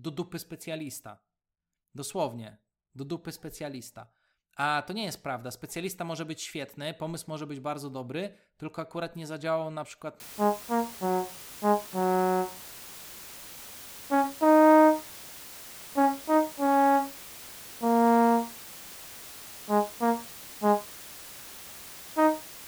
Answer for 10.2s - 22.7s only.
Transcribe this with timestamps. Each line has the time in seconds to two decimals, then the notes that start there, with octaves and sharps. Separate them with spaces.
10.39 G#3
10.70 A#3
11.02 F#3
11.63 G#3
11.95 F#3
14.12 C#4
14.42 D#4
15.97 C#4
16.29 D#4
16.60 C#4
17.83 A#3
19.70 G#3
20.01 A#3
20.63 G#3
22.17 D#4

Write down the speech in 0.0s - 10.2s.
do dupy specjalista. Dosłownie, do dupy specjalista. A to nie jest prawda. Specjalista może być świetny, pomysł może być bardzo dobry, tylko akurat nie zadziałał na przykład